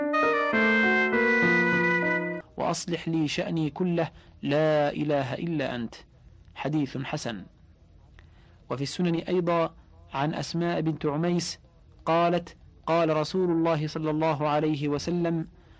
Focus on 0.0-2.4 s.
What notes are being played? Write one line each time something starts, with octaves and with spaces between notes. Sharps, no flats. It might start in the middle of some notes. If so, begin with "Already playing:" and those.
Already playing: D4
D#5
A#4
D5
A3 C5
F#4
A#3 B4
F3
F3
D#4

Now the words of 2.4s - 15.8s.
وأصلح لي شأني كله لا إله إلا أنت. حديث حسن. وفي السنن أيضا عن أسماء بنت عميس قالت قال رسول الله صلى الله عليه وسلم